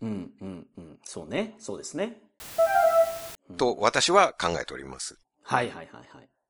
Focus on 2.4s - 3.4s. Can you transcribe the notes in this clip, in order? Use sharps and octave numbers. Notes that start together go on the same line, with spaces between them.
E5
G5
F5
E5